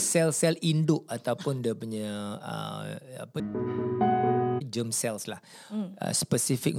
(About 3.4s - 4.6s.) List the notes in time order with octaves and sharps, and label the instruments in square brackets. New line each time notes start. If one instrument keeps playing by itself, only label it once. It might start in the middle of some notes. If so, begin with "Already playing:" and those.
Already playing: [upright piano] G#2
B2
B2
G#3 F#5
B2